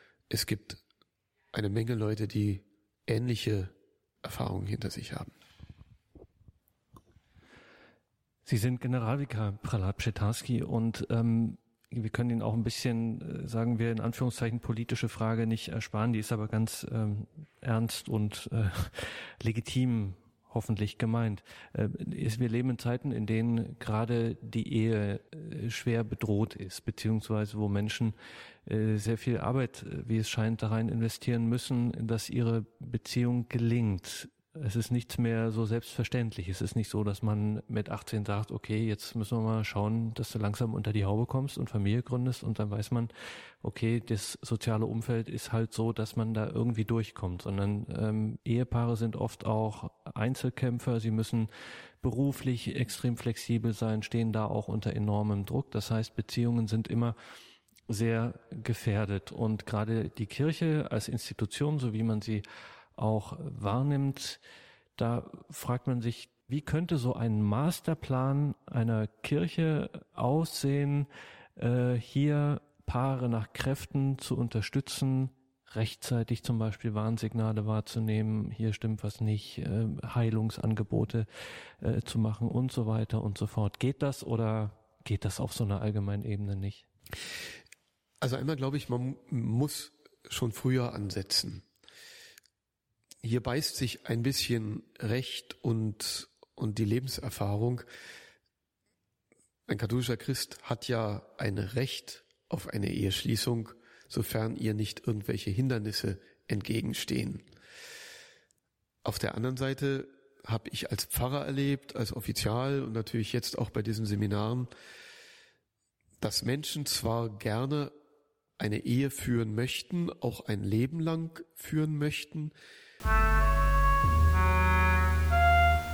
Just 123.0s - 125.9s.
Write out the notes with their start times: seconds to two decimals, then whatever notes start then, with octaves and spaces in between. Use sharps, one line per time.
123.05 G1 A3
123.41 C#5
124.04 D#2
124.35 F#3
125.31 F5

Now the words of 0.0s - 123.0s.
Es gibt eine Menge Leute, die ähnliche Erfahrungen hinter sich haben. Sie sind Generalvikar Pralat Pschetarski und ähm, wir können Ihnen auch ein bisschen, äh, sagen wir in Anführungszeichen, politische Frage nicht ersparen. Die ist aber ganz ähm, ernst und äh, legitim hoffentlich gemeint. Äh, wir leben in Zeiten, in denen gerade die Ehe äh, schwer bedroht ist, beziehungsweise wo Menschen äh, sehr viel Arbeit, wie es scheint, da rein investieren müssen, dass ihre Beziehung gelingt es ist nichts mehr so selbstverständlich. Es ist nicht so, dass man mit 18 sagt, okay, jetzt müssen wir mal schauen, dass du langsam unter die Haube kommst und Familie gründest und dann weiß man, okay, das soziale Umfeld ist halt so, dass man da irgendwie durchkommt, sondern ähm, Ehepaare sind oft auch Einzelkämpfer, sie müssen beruflich extrem flexibel sein, stehen da auch unter enormem Druck. Das heißt, Beziehungen sind immer sehr gefährdet und gerade die Kirche als Institution, so wie man sie auch wahrnimmt, da fragt man sich, wie könnte so ein Masterplan einer Kirche aussehen, äh, hier Paare nach Kräften zu unterstützen, rechtzeitig zum Beispiel Warnsignale wahrzunehmen, hier stimmt was nicht, äh, Heilungsangebote äh, zu machen und so weiter und so fort. Geht das oder geht das auf so einer allgemeinen Ebene nicht? Also einmal glaube ich, man muss schon früher ansetzen hier beißt sich ein bisschen Recht und, und die Lebenserfahrung. Ein katholischer Christ hat ja ein Recht auf eine Eheschließung, sofern ihr nicht irgendwelche Hindernisse entgegenstehen. Auf der anderen Seite habe ich als Pfarrer erlebt, als Offizial und natürlich jetzt auch bei diesen Seminaren, dass Menschen zwar gerne eine Ehe führen möchten, auch ein Leben lang führen möchten,